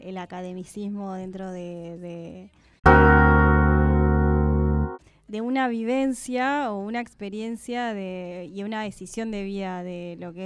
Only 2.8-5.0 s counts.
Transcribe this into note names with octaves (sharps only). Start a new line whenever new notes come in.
D2 C4 F#4 A#4